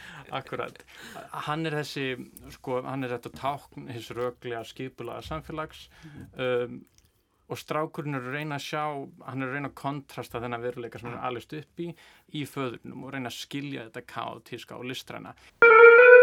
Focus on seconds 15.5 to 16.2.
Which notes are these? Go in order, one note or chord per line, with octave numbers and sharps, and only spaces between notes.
A#4
A4
A#4
B4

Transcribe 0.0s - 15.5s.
akkurat. Hann er þessi, sko, hann er þetta tákn, þessi röglega skipulaða samfélags um, og strákurinn er að reyna að sjá, hann er að reyna að kontrasta þennan veruleika sem hann er alveg upp í í föðurnum og reyna að skilja þetta kátíska og listræna